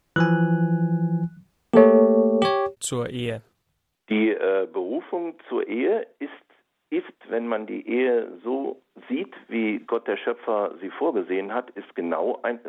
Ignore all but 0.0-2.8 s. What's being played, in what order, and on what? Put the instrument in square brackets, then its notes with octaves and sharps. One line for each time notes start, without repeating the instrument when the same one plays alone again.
[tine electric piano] E3 F3 G#5 [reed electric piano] F#6
[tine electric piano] A3 G4 [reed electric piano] A#3 A4 C#5
[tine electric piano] G4 C#5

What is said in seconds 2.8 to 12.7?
zur Ehe? Die äh, Berufung zur Ehe ist, ist, wenn man die Ehe so sieht, wie Gott der Schöpfer sie vorgesehen hat, ist genau ein,